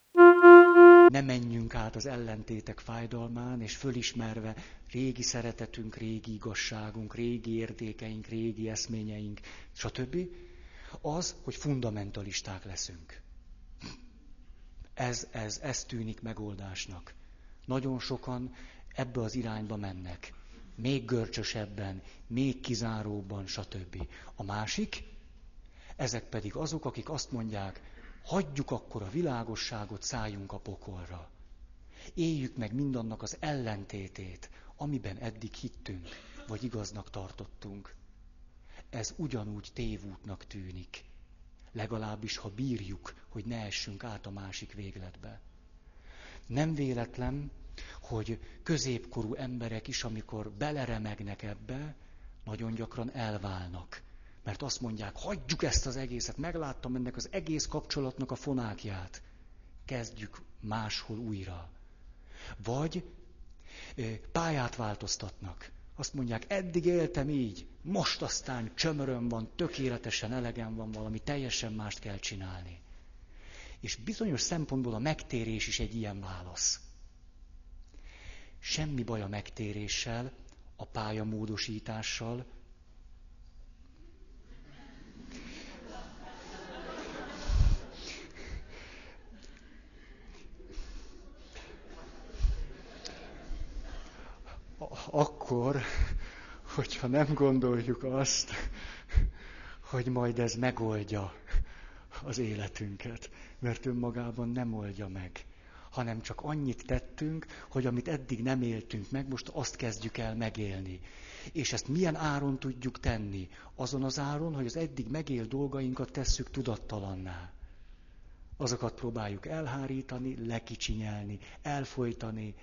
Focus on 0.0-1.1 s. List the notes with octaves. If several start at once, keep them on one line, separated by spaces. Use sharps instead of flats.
F4
F4
F4